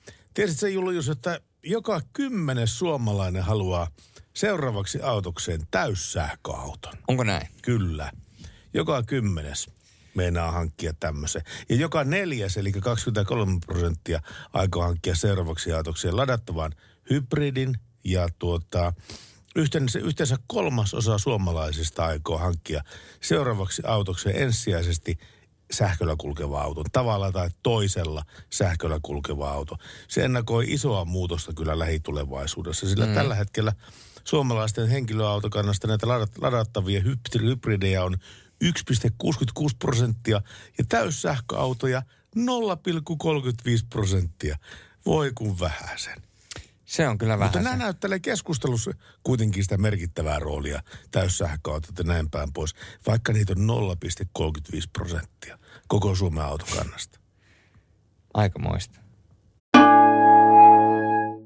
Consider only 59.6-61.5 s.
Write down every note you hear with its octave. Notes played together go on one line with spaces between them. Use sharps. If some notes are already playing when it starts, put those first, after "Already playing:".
A2 D4 G#5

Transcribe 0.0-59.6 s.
Tiesitkö Julius, että joka kymmenes suomalainen haluaa seuraavaksi autokseen täyssähköauton? Onko näin? Kyllä. Joka kymmenes meinaa hankkia tämmöisen. Ja joka neljäs, eli 23 prosenttia, aikoo hankkia seuraavaksi autokseen ladattavan hybridin ja tuota, yhteensä, yhteensä kolmas osa suomalaisista aikoo hankkia seuraavaksi autokseen ensisijaisesti sähköllä kulkeva auto, tavalla tai toisella sähköllä kulkeva auto. Se ennakoi isoa muutosta kyllä lähitulevaisuudessa, sillä mm. tällä hetkellä suomalaisten henkilöautokannasta näitä ladattavia hybridejä on 1,66 prosenttia ja täyssähköautoja 0,35 prosenttia. Voi kun vähäsen. Se on kyllä vähän. Mutta nämä näyttelee keskustelussa kuitenkin sitä merkittävää roolia täyssähköautot ja näin päin pois, vaikka niitä on 0,35 prosenttia koko Suomen autokannasta. Aikamoista.